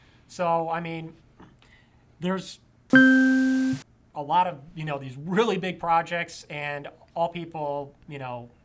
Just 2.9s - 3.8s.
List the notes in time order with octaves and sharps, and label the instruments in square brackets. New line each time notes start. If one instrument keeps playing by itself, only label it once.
[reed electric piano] C4 G6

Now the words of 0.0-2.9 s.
So, I mean, there's